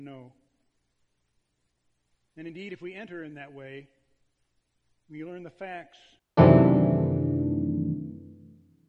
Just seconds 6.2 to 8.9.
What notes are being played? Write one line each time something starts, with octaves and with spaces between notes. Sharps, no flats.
F#2 C3 D#3 E3 A3 D4